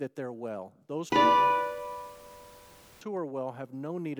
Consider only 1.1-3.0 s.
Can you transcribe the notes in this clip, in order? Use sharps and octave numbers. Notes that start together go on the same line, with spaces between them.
B4 D5